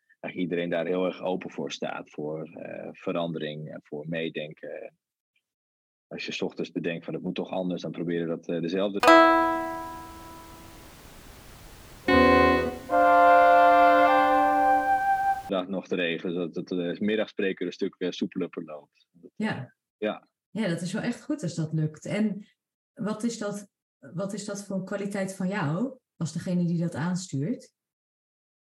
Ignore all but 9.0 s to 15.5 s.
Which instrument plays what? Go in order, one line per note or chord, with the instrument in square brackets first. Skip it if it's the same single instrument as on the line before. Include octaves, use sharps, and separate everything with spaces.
[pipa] B3 E4
[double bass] E2 B3 [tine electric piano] C#4 [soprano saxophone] F#4 [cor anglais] C5
[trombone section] D4 C5 [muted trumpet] F5
[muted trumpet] G5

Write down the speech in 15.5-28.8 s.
dag nog te regelen, zodat het de middagspreker een stuk weer soepeler verloopt. Ja. ja. ja, dat is wel echt goed als dat lukt. En wat is dat, wat is dat voor kwaliteit van jou, als degene die dat aanstuurt?